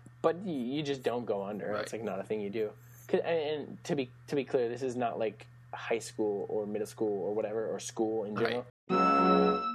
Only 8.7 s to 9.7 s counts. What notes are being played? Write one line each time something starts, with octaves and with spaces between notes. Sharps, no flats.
C#2 F#3 A#3 E6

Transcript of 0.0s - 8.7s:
but you, you just don't go under. Right. It's like not a thing you do. And, and to be to be clear, this is not like high school or middle school or whatever or school in general.